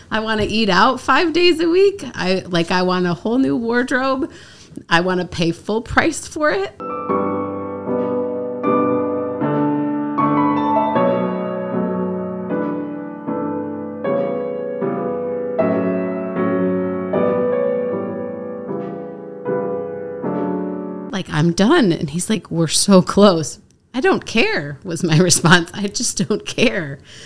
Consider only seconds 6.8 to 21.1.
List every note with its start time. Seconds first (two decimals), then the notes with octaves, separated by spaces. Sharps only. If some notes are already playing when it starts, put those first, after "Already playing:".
Already playing: E3 G3 B3 D4 E6
6.90 D6
7.09 E3 G3 B3 D4 C#6
7.86 B2 G3 B3 D4
8.63 B2 G3 B3 D4 D6
9.41 D3 A3 D4
10.18 D3 A3 D4 C#6
10.37 B5
10.56 A5
10.76 E5
10.95 B2 F#3 A3 C#5
11.72 B2 F#3 A3
12.50 E3 A3 D4 B4
13.27 E3 A3 D4
14.04 C#3 E3 G3 B3 C#5
14.81 C#3 E3 G3 B3
15.58 A2 F#3 C#4 E5
16.36 A2 F#3 C#4
17.13 A2 E3 G3 B3 D5
17.52 C#5
17.90 A2 E3 G3 B3
18.68 C#3 E3 G3
19.45 C#3 E3 G3 B4
20.22 C#3 F#3 A3 D4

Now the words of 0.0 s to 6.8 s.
I want to eat out 5 days a week. I like I want a whole new wardrobe. I want to pay full price for it.